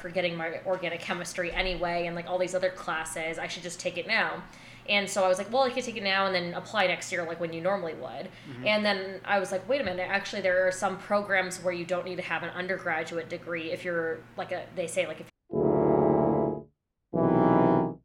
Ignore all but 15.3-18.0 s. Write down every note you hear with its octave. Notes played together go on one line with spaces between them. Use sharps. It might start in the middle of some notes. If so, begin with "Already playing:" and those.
F#1 D2 A#2 E4 G#4
B1 C3 D#3 E3